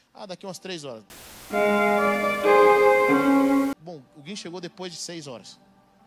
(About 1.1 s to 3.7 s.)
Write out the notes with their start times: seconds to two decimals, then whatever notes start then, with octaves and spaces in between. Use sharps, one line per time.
1.52 G#3 F5
1.98 D5
2.44 G#4 C5
2.79 C5
3.08 C#4